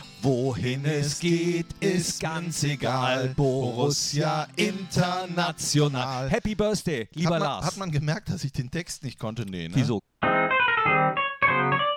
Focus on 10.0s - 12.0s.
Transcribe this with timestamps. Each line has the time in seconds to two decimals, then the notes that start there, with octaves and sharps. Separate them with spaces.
10.23 E3 G#3 C4 D#4
10.51 C5
10.60 B4
10.68 A#4
10.77 A4
10.85 D#3 G3 C4 G#4
11.17 C#5
11.43 C#5
11.47 C#3 F#3 B3 C5
11.72 C#5
11.79 D5